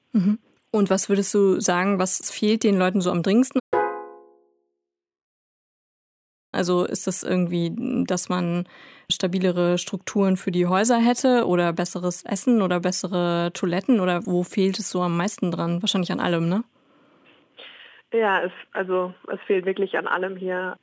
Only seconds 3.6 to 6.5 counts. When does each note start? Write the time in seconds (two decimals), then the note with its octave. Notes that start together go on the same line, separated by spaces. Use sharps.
3.73 F4 G#4 B4 C5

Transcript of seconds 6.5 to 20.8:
Also ist das irgendwie, dass man stabilere Strukturen für die Häuser hätte oder besseres Essen oder bessere Toiletten oder wo fehlt es so am meisten dran? Wahrscheinlich an allem, ne? Ja, es, also es fehlt wirklich an allem hier.